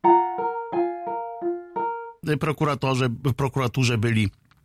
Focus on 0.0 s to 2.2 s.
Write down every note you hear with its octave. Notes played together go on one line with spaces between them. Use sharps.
F4 F#5 A#5
A#4
F4 F5 G#5
A#4
F4
A#4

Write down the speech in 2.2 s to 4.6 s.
prokuratorze, prokuraturze byli